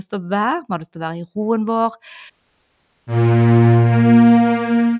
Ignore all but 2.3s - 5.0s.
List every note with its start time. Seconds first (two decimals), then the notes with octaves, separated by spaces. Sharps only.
3.07 A#2
3.83 A#3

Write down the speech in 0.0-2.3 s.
lyst til å være. Vi har lyst til å være i roen vår.